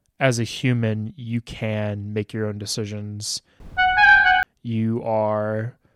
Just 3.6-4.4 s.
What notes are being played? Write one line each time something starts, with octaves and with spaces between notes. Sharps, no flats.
F#5
G#5
G5
F#5